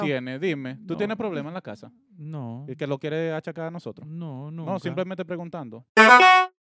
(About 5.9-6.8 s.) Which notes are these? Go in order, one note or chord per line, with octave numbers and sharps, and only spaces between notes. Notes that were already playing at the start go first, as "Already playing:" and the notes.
A3
B3
F#4